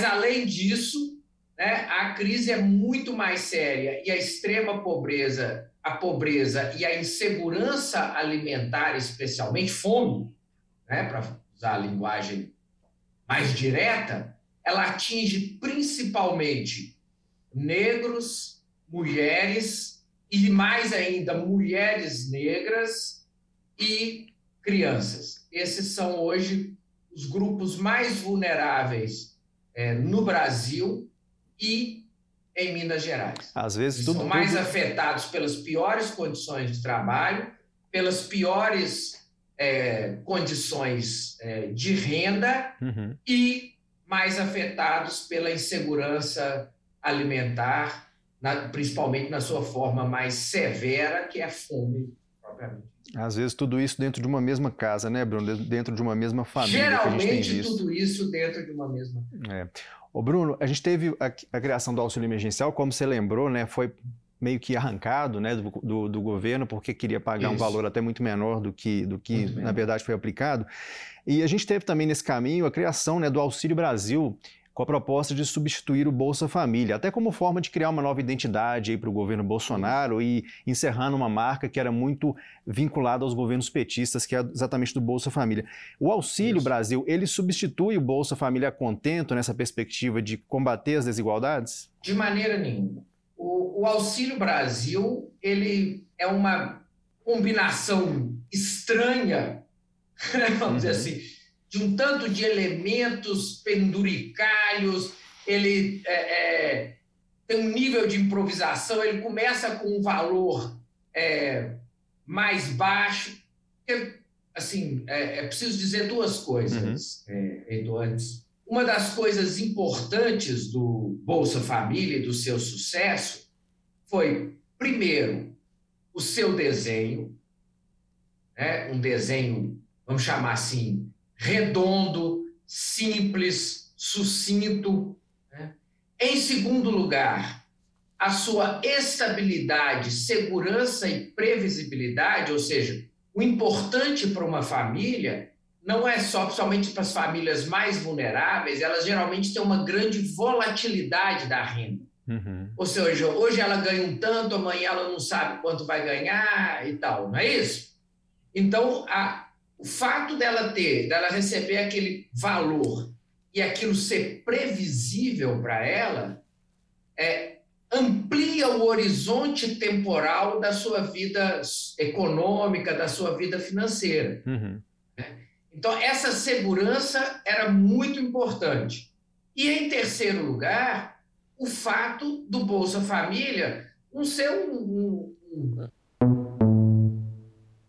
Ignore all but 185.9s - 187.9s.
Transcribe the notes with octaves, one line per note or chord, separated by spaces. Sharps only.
B2
A2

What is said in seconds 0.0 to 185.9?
além disso, né, a crise é muito mais séria e a extrema pobreza, a pobreza e a insegurança alimentar, especialmente fome, né, para usar a linguagem mais direta, ela atinge principalmente negros, mulheres e mais ainda mulheres negras e crianças. Esses são hoje os grupos mais vulneráveis é, no Brasil e em Minas Gerais. Às vezes tudo, são mais tudo... afetados pelas piores condições de trabalho, pelas piores é, condições é, de renda uhum. e mais afetados pela insegurança alimentar, na, principalmente na sua forma mais severa, que é a fome propriamente. Às vezes tudo isso dentro de uma mesma casa, né, Bruno? Dentro de uma mesma família. Geralmente tudo isso dentro de uma mesma. É. Ô Bruno, a gente teve a, a, criação do auxílio emergencial, como você lembrou, né? Foi meio que arrancado né, do, do, do governo, porque queria pagar Isso. um valor até muito menor do que, do que na verdade, foi aplicado. E a gente teve também nesse caminho a criação né, do Auxílio Brasil, com a proposta de substituir o Bolsa Família, até como forma de criar uma nova identidade para o governo Bolsonaro e encerrando uma marca que era muito vinculada aos governos petistas, que é exatamente do Bolsa Família. O Auxílio Isso. Brasil, ele substitui o Bolsa Família a contento nessa perspectiva de combater as desigualdades? De maneira nenhuma. O, o Auxílio Brasil ele é uma combinação estranha, vamos uhum. dizer assim, de um tanto de elementos penduricalhos, ele é, é, tem um nível de improvisação, ele começa com um valor é, mais baixo. assim, é, é, preciso dizer duas coisas, uhum. É, Eduardo. Uma das coisas importantes do Bolsa Família e do seu sucesso foi, primeiro, o seu desenho, né? um desenho, vamos chamar assim, redondo, simples, sucinto. Né? Em segundo lugar, a sua estabilidade, segurança e previsibilidade, ou seja, o importante para uma família não é só somente para as famílias mais vulneráveis, elas geralmente têm uma grande volatilidade da renda. Uhum. Ou seja, hoje ela ganha um tanto, amanhã ela não sabe quanto vai ganhar e tal, não é isso? Então, a, o fato dela ter, dela receber aquele valor e aquilo ser previsível para ela, é, amplia o horizonte temporal da sua vida econômica, da sua vida financeira. Uhum. Né? Então, essa segurança era muito importante. E, em terceiro lugar, o fato do Bolsa Família não ser um, um, um,